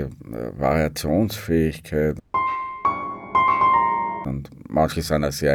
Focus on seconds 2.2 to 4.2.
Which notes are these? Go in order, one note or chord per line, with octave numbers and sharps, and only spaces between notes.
C6
C#6
C6
C#6
C6
A#5